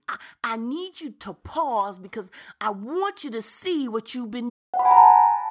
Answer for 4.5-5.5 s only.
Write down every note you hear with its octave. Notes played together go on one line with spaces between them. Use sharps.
F#5
B5
G#5
A#5
A5